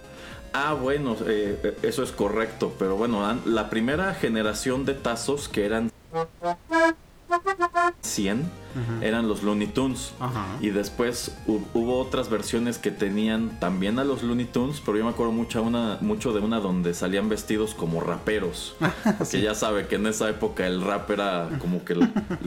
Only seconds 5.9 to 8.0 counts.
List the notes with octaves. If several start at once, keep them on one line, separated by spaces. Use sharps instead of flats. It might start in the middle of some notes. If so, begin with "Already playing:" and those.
E3
F3
E4
F4
G4
F4
F4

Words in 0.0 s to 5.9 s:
Ah, bueno, eh, eso es correcto, pero bueno, la primera generación de tazos, que eran